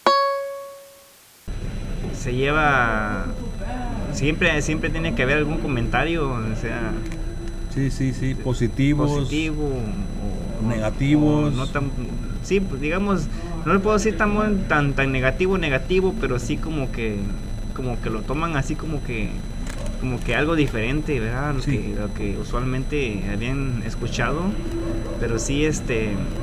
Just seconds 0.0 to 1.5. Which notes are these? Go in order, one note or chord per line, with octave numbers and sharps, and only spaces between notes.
C#5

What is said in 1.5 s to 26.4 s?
se lleva siempre siempre tiene que haber algún comentario o sea Sí, sí, sí. Positivos. positivo o, negativos. o no tan sí pues, digamos no le puedo decir tan tan tan negativo negativo pero sí como que como que lo toman así como que como que algo diferente verdad lo, Sí. que, lo que usualmente habían escuchado pero sí este